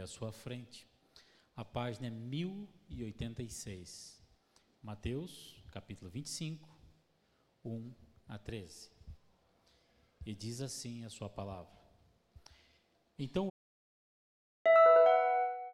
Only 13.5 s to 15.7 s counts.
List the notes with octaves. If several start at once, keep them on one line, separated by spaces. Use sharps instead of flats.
E5
E6
B4
B4
F#5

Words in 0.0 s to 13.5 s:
à sua frente, a página é 1086. Mateus, capítulo 25, 1 a 13. E diz assim a sua palavra: Então